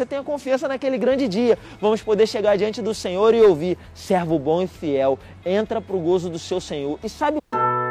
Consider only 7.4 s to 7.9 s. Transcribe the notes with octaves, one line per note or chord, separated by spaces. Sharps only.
B2 A4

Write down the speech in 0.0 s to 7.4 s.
tenha confiança naquele grande dia. Vamos poder chegar diante do Senhor e ouvir: servo bom e fiel, entra para o gozo do seu Senhor. E sabe